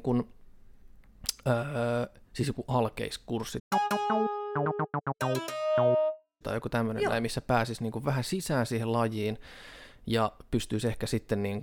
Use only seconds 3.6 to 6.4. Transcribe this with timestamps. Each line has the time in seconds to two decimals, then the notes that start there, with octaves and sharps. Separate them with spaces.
3.72 G3 G#4
3.91 G#3 G#4
4.10 A3
4.55 D3
4.66 D#3
4.79 D#3
4.94 D3
5.07 C#3
5.21 C3 D#4
5.35 E4
5.48 D#4
5.78 B2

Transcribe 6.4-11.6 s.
tai joku tämmöinen, näin, missä pääsisi niin kuin vähän sisään siihen lajiin ja pystyisi ehkä sitten niin